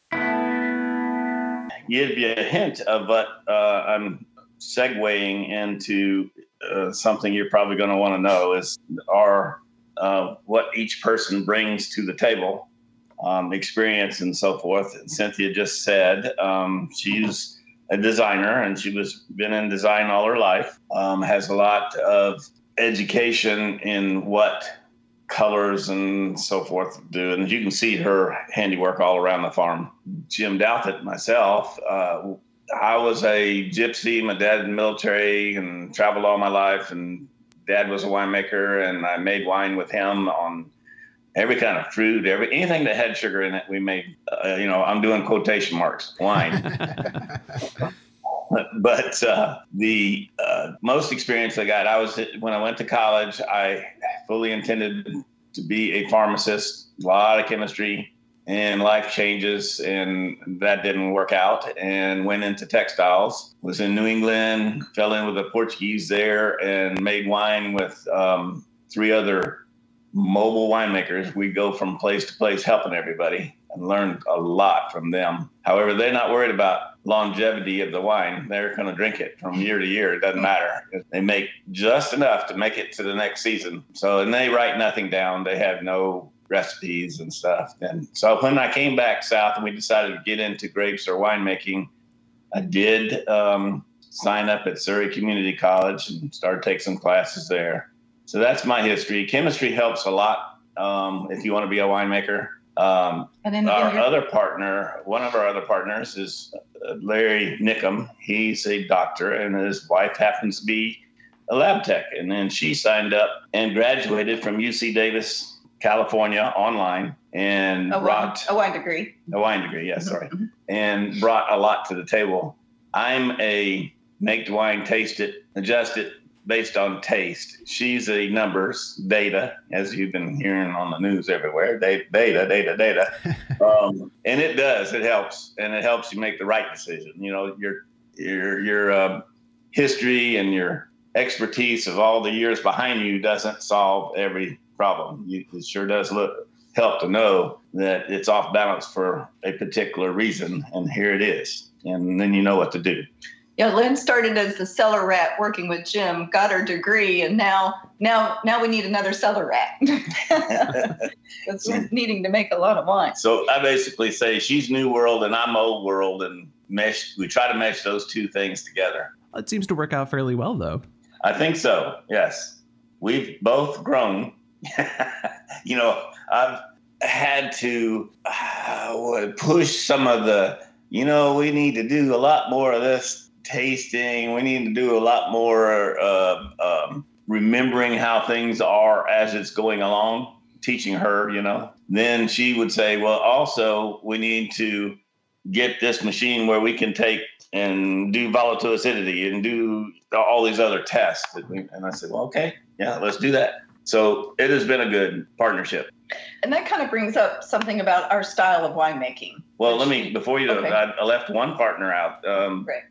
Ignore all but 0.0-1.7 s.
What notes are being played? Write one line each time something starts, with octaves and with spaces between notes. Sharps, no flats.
A3 B3 E4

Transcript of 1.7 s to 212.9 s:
gives you a hint of what uh, I'm segueing into uh, something you're probably going to want to know is our uh, what each person brings to the table, um, experience and so forth. And Cynthia just said um, she's a designer and she was been in design all her life. Um, has a lot of education in what colors and so forth do. And you can see her handiwork all around the farm. Jim Douthit, myself, uh, I was a gypsy. My dad in the military and traveled all my life. And dad was a winemaker, and I made wine with him on every kind of fruit, every anything that had sugar in it. We made, uh, you know, I'm doing quotation marks, wine. but uh, the uh, most experience I got, I was when I went to college. I fully intended to be a pharmacist. A lot of chemistry and life changes, and that didn't work out. And went into textiles. Was in New England. Fell in with the Portuguese there, and made wine with um, three other mobile winemakers. We go from place to place helping everybody and learned a lot from them. However, they're not worried about longevity of the wine. They're going to drink it from year to year. It doesn't matter. They make just enough to make it to the next season. So, and they write nothing down. They have no recipes and stuff. And so when I came back south and we decided to get into grapes or winemaking, I did um, sign up at Surry Community College and started taking some classes there. So that's my history. Chemistry helps a lot um, if you want to be a winemaker. Um, and then our other partner, one of our other partners is Larry Nickum. He's a doctor, and his wife happens to be a lab tech. And then she signed up and graduated from UC Davis, California, online, and a wine, brought a wine degree. a wine degree. Yes, sorry, Mhm. and brought a lot to the table. I'm a make the wine, taste it, adjust it based on taste. She's a numbers, data, as you've been hearing on the news everywhere. Data, data, data, data. um, and it does. It helps, and it helps you make the right decision. You know, your your your um, history and your expertise of all the years behind you doesn't solve every problem. You, it sure does look help to know that it's off balance for a particular reason, and here it is. And then you know what to do. Yeah, Lynn started as the cellar rat working with Jim, got her degree, and now now now we need another cellar rat. Because we're needing to make a lot of wine. So I basically say she's new world and I'm old world, and mesh. We try to mesh those two things together. It seems to work out fairly well though. I think so. Yes, we've both grown. you know, I've had to uh, push some of the. You know, we need to do a lot more of this tasting. We need to do a lot more uh, um, remembering how things are as it's going along. Teaching her, you know. Then she would say, "Well, also we need to get this machine where we can take and do volatile acidity and do all these other tests. And I said, well, okay, yeah, let's do that. So it has been a good partnership. And that kind of brings up something about our style of winemaking. Well, let me, before you, Okay. I, I left one partner out, um, Right.